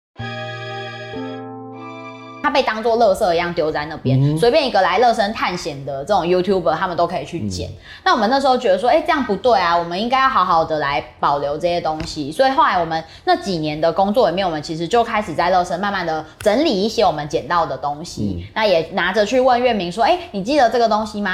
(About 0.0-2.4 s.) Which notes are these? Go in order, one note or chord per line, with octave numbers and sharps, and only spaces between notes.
A#2 G4 D#5 G#6
C4 A4
E4 D6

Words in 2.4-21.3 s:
它被当做垃圾一样丢在那边，随、嗯、便一个来乐生探险的这种 YouTuber，他们都可以去捡。嗯、那我们那时候觉得说，哎、欸，这样不对啊，我们应该要好好的来保留这些东西。所以后来我们那几年的工作里面，我们其实就开始在乐生慢慢的整理一些我们捡到的东西，嗯、那也拿着去问月明说，哎、欸，你记得这个东西吗？